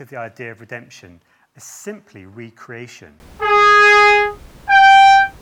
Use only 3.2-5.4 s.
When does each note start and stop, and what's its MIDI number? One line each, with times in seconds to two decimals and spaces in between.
3.42 4.26 68
4.68 5.19 79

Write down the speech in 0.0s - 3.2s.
of the idea of redemption as simply recreation